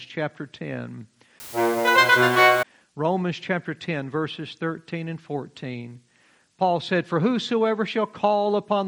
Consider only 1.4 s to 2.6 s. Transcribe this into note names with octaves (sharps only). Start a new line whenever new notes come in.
A#2
A#2
B4
B2 C5
B4
B2
F4
B2 F#4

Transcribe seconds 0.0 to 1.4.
chapter 10.